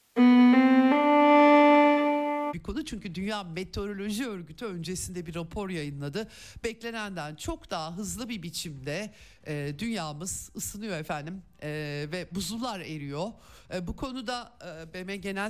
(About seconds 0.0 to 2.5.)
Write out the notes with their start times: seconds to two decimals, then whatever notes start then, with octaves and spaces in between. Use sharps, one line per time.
0.17 B3
0.53 C4
0.92 D4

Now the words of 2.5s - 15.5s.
bir konu çünkü Dünya Meteoroloji Örgütü öncesinde bir rapor yayınladı. Beklenenden çok daha hızlı bir biçimde e, dünyamız ısınıyor efendim e, ve buzullar eriyor. E, bu konuda e, BM Genel